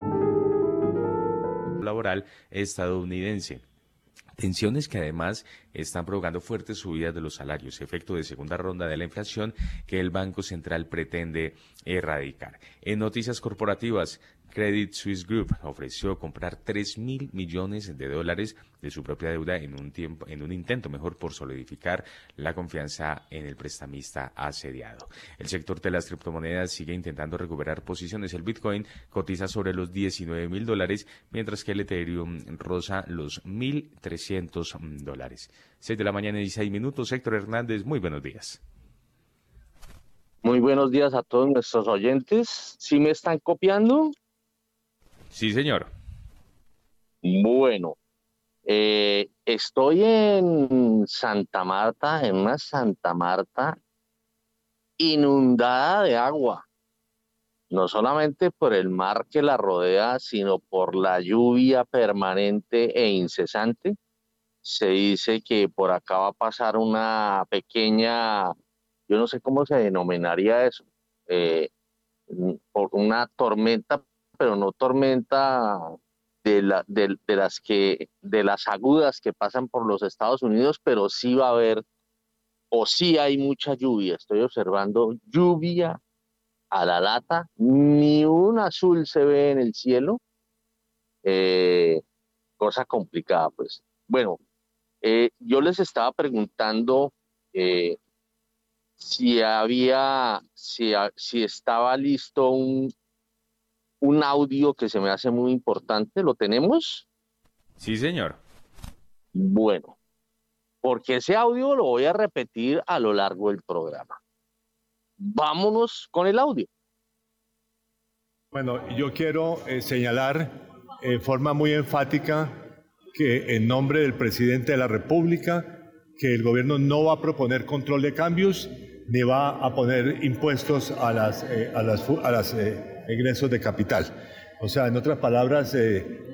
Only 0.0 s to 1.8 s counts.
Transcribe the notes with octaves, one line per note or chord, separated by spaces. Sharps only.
A1 G#2 D#3 A4
G4
G#4
G4
G#4
E4
G#1 G#2 F3 G#4
A#4
A4
A#4
B4
D3 F3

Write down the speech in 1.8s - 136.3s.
laboral estadounidense. Tensiones que además están provocando fuertes subidas de los salarios, efecto de segunda ronda de la inflación que el Banco Central pretende erradicar. En noticias corporativas, Credit Suisse Group ofreció comprar 3 mil millones de dólares de su propia deuda en un tiempo, en un intento mejor por solidificar la confianza en el prestamista asediado. El sector de las criptomonedas sigue intentando recuperar posiciones. El Bitcoin cotiza sobre los 19 mil dólares, mientras que el Ethereum roza los 1.300 dólares. 6 de la mañana y 6 minutos. Héctor Hernández, muy buenos días. Muy buenos días a todos nuestros oyentes. ¿Sí me están copiando? Sí, señor. Bueno, eh, estoy en Santa Marta, en una Santa Marta inundada de agua, no solamente por el mar que la rodea, sino por la lluvia permanente e incesante. Se dice que por acá va a pasar una pequeña, yo no sé cómo se denominaría eso, eh, por una tormenta pero no tormenta de, la, de, las que de las agudas que pasan por los Estados Unidos, pero sí va a haber o sí hay mucha lluvia. Estoy observando lluvia a la lata, ni un azul se ve en el cielo. Eh, cosa complicada, pues. Bueno, eh, yo les estaba preguntando eh, si había, si, si estaba listo un, un audio que se me hace muy importante. ¿Lo tenemos? Sí, señor. Bueno, porque ese audio lo voy a repetir a lo largo del programa. Vámonos con el audio. Bueno, yo quiero eh, señalar en forma muy enfática que en nombre del presidente de la República, que el gobierno no va a proponer control de cambios ni va a poner impuestos a las, eh, a las, a las eh, ingresos de capital. O sea, en otras palabras,